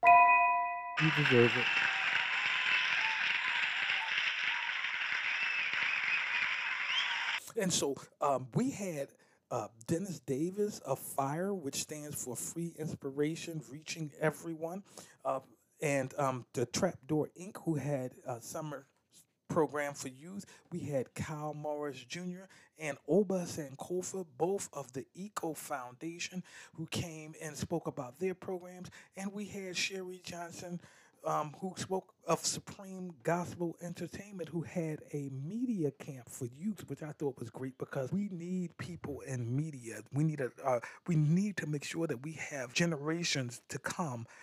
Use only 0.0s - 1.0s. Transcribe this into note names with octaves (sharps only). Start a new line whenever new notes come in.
F5 B5 B6 D#7